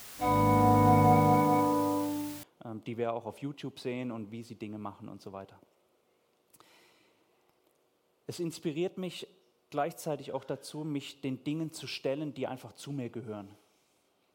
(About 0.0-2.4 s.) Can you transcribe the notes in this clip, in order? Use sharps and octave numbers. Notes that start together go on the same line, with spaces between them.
G#1 A#3 B3 D4 F#5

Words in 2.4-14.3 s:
ähm, die wir auch auf YouTube sehen und wie sie Dinge machen und so weiter. Es inspiriert mich gleichzeitig auch dazu, mich den Dingen zu stellen, die einfach zu mir gehören,